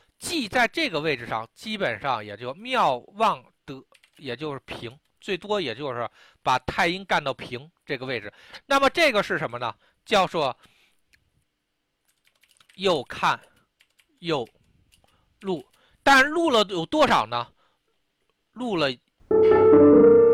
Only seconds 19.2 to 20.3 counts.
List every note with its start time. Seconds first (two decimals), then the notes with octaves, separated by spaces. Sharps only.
19.31 A4
19.51 A4
19.73 D4
19.92 A#3